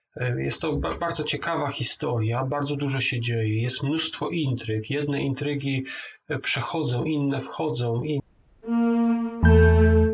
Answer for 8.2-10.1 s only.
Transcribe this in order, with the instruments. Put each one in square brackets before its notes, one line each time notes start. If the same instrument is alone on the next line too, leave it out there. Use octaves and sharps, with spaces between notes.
[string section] A#3
[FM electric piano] E2 G6 [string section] A3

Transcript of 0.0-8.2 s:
Jest to bardzo ciekawa historia, bardzo dużo się dzieje, jest mnóstwo intryg. Jedne intrygi e, przechodzą, inne wchodzą, i